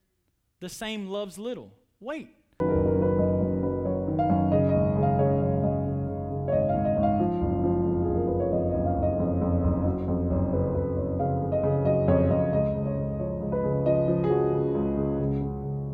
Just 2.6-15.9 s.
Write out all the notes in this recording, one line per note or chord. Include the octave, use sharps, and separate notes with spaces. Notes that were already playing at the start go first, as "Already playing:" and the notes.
Already playing: F#1 F#2 D#3 F#3 B4
A#4
F#1
A#4
F#3
B4
F#2 D#5
F#2
F#3 B4
F#3 C#5
D#3
F5
F#2
C#3 D#5
D#5
G#1
C#3
F5
C#3 C#5
F#2 C#5
F#2 D#5
C#3
C#3
C#3
C#5
G#1 D#5
F5
G#1
D#5
G#1
F5
F3
F#1
F3
F2
G#4
F#1
A#4
F#1 B4
C#5
F2 D#5
F#1 D#5
F5
F#1
D#5
F2
F2
F#1
F#3
F2
F#1 C#5
C#5
C#3 B4
F#1 B4
F#1 C#5
C#3 F5
C#3
D#5
C#3
F#3 D#5
F2 C#5
F2 D#5
C#2 D#5
C#2
C#5
C#2
F3 C#5
C#2
B4
C#3
F3 D#5
F3
G#4
F3 F#4
C#3
C#2
C#3
C#2
C#3
C#2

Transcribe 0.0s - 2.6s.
the same loves little. Wait,